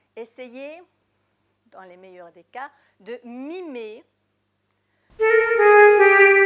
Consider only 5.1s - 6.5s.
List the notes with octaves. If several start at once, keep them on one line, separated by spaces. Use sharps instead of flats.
A4
A#4
G#4
G4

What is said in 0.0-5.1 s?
essayer, dans les meilleurs des cas, de mimer,